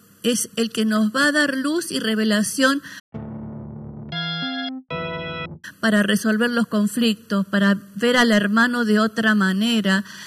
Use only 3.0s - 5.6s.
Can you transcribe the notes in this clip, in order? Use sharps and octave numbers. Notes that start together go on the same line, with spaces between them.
D#1 D2 A2
E3 F5 G#6
C4
G1 D#2 F3 B4 E5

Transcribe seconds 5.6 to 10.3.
para resolver los conflictos, para ver al hermano de otra manera,